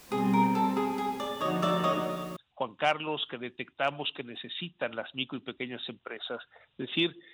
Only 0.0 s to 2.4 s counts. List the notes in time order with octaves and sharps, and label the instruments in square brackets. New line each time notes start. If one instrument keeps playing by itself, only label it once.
[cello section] B2 G3 C4 [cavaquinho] G#4
[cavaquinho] A#4
A4
G#4
G#4
D5
[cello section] D3 F3 A#3 D#4 F#4 [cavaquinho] C#5 D#5
[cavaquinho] D5 E5
C#5 D#5